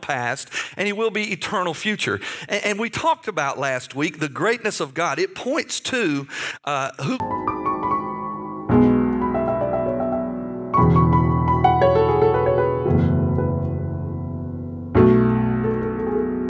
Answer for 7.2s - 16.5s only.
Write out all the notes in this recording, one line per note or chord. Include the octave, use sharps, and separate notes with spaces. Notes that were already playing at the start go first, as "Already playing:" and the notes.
Already playing: G#1 G#2 F#3 B3 G#5 A5
B5
D6
C#6
B5
C#6
B1 B2 G#3 B3
B5
E5
E5
D5
E5
C#5
E5
E5
C#6
E1 E2 C#3 E3 B5
C#6
B5
B5
F#5
C#5
A4
G#4
A4
B4
C#5
B4
F#1 E2 B2 A3
B4
B1 B2 A3
A4
A4
A4
G#4
A4